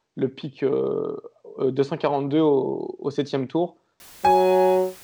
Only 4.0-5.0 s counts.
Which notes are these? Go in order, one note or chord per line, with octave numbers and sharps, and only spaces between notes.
F#3 G#5